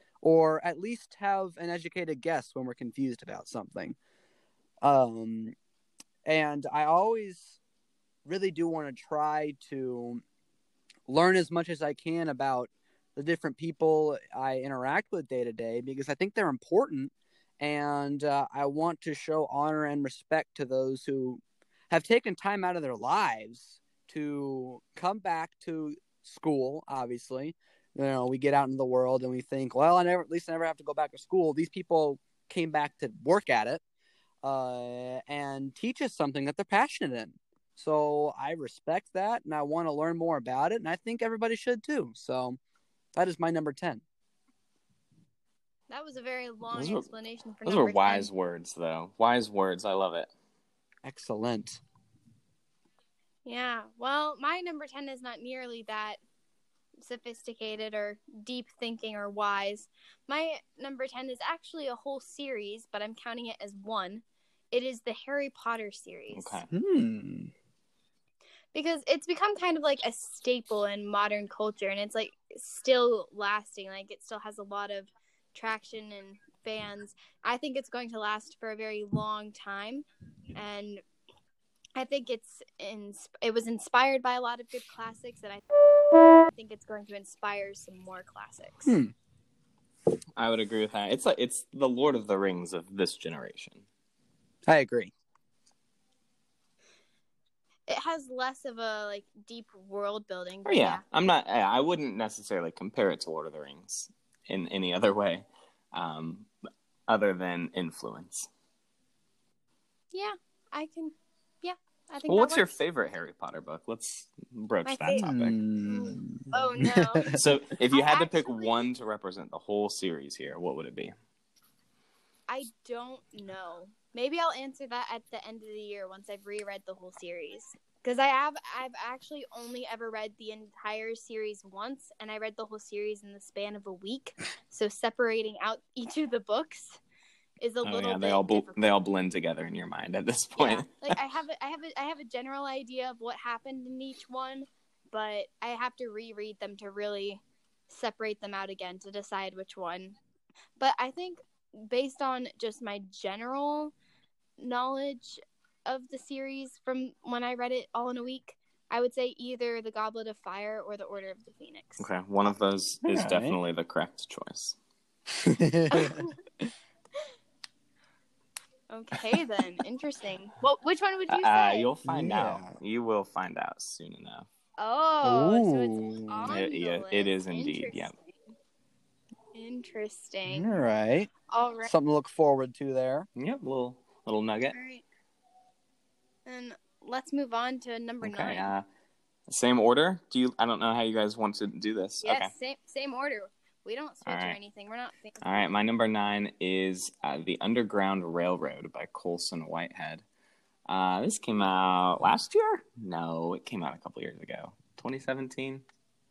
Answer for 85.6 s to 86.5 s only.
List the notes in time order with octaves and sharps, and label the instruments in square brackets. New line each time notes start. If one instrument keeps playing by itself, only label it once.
[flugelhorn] D5
E4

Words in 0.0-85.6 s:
or at least have an educated guess when we're confused about something. Um, and I always really do want to try to learn as much as I can about the different people I interact with day to day because I think they're important and uh, I want to show honor and respect to those who have taken time out of their lives to come back to school obviously you know we get out into the world and we think well I never at least I never have to go back to school these people came back to work at it uh, and teach us something that they're passionate in so I respect that and I want to learn more about it. And I think everybody should too. So that is my number 10. that was a very long Those were- explanation for Those number were wise 10. words, though. Wise words. I love it. Excellent. Yeah. Well, my number 10 is not nearly that sophisticated or deep thinking or wise. My number 10 is actually a whole series, but I'm counting it as one. It is the Harry Potter series. Okay. Hmm. Because it's become kind of like a staple in modern culture and it's like still lasting. Like it still has a lot of traction and fans. I think it's going to last for a very long time and I think it's in, it was inspired by a lot of good classics, and I